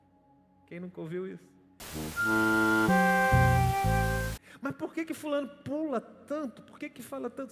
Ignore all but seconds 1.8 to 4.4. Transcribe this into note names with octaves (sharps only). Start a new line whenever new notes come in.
D#2
A2 F6
F#3 G4 C5
B1 F2 B2
A1 C5